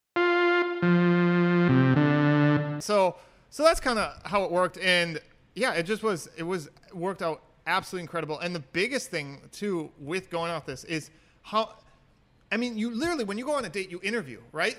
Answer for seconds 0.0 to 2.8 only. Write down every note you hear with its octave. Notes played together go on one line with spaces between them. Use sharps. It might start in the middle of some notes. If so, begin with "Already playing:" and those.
F4
F3
C3
D3